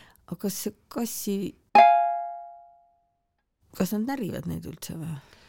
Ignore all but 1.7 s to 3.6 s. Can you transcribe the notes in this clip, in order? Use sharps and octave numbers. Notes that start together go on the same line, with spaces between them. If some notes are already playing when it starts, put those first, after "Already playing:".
F5 G#5